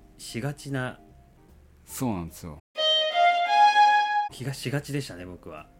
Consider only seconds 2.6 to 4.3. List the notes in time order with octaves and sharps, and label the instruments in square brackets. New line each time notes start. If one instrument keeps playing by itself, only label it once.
[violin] D#5
F5
G#5